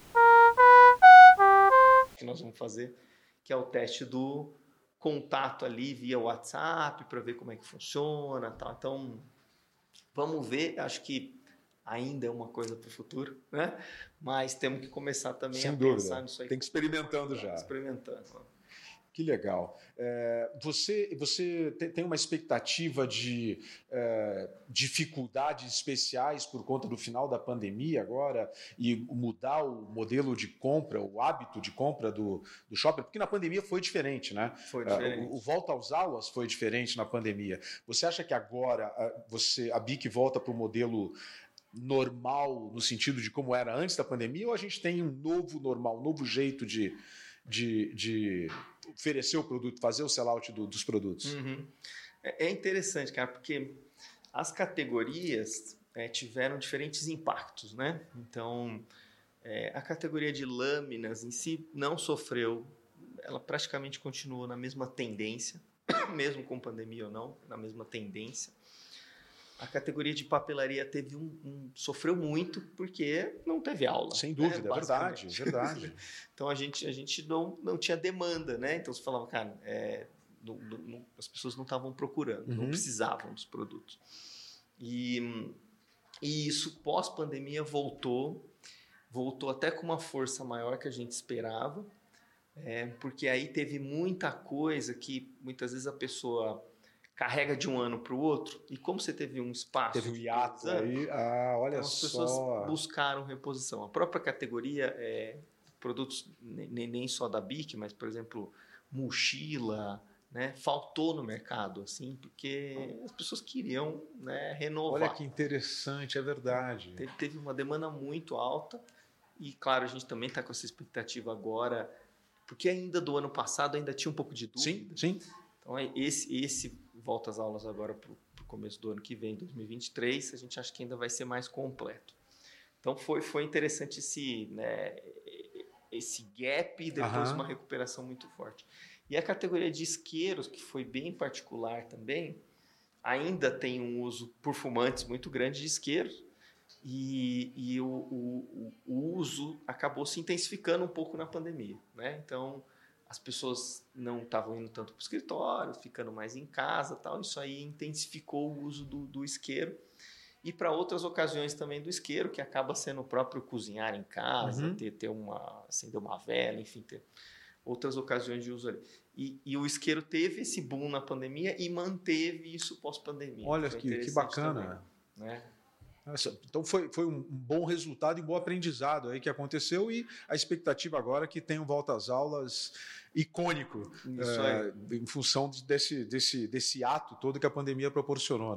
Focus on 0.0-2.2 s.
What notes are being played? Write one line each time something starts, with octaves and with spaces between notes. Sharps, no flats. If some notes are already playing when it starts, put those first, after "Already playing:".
A#4
B4
F#5
G4
C5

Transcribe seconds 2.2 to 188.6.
que nós vamos fazer, que é o teste do contato ali via WhatsApp para ver como é que funciona, tal. Então, vamos ver. Acho que ainda é uma coisa para o futuro, né? Mas temos que começar também Sem a dúvida. pensar nisso aí. Tem que experimentando já. Experimentando. Que legal. É, você você tem uma expectativa de é, dificuldades especiais por conta do final da pandemia agora e mudar o modelo de compra, o hábito de compra do, do shopping? Porque na pandemia foi diferente, né? Foi diferente. É, o, o, volta às aulas foi diferente na pandemia. Você acha que agora você a BIC volta para o modelo normal no sentido de como era antes da pandemia ou a gente tem um novo normal, um novo jeito de de, de oferecer o produto, fazer o sellout do, dos produtos. Uhum. É, é interessante, cara, porque as categorias é, tiveram diferentes impactos, né? Então, é, a categoria de lâminas em si não sofreu, ela praticamente continuou na mesma tendência, mesmo com pandemia ou não, na mesma tendência a categoria de papelaria teve um, um, sofreu muito porque não teve aula. Sem dúvida, né? é verdade, é verdade. então a gente, a gente não, não tinha demanda, né? Então você falava, cara, é, não, não, as pessoas não estavam procurando, uhum. não precisavam dos produtos. E, e isso pós-pandemia voltou, voltou até com uma força maior que a gente esperava, é, porque aí teve muita coisa que muitas vezes a pessoa carrega de um ano para o outro, e como você teve um espaço. Teve um hiato aí, ah, olha então, as só. As pessoas buscaram reposição. A própria categoria é produtos nem, nem só da BIC, mas, por exemplo, mochila, né, faltou no mercado, assim, porque as pessoas queriam né, renovar. Olha que interessante, é verdade. Teve, teve uma demanda muito alta e, claro, a gente também está com essa expectativa agora, porque ainda do ano passado ainda tinha um pouco de dúvida. Sim, sim. Então, é esse, esse volta às aulas agora para o começo do ano que vem, 2023, a gente acha que ainda vai ser mais completo. Então, foi, foi interessante esse, né, esse gap e depois uhum. uma recuperação muito forte. E a categoria de isqueiros, que foi bem particular também, ainda tem um uso por fumantes muito grande de isqueiros, e, e o, o, o, uso acabou se intensificando um pouco na pandemia. Né? Então, as pessoas não estavam indo tanto para o escritório, ficando mais em casa tal. Isso aí intensificou o uso do, do isqueiro. E para outras ocasiões também do isqueiro, que acaba sendo o próprio cozinhar em casa, uhum. ter, ter uma, acender uma vela, enfim, ter outras ocasiões de uso ali. E, e o isqueiro teve esse boom na pandemia e manteve isso pós-pandemia. Olha que, que bacana. Também, né? Então foi, foi um bom resultado e um bom aprendizado aí que aconteceu e a expectativa agora é que tenha um volta às aulas icônico é, em função desse, desse, desse ato todo que a pandemia proporcionou.